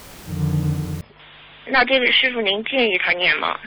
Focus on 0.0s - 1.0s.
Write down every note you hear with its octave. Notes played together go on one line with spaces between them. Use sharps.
F2 D3 D#3